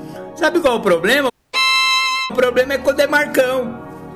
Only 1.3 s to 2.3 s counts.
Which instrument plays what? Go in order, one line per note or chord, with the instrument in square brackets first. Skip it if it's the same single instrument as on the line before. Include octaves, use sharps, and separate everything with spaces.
[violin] C6 E6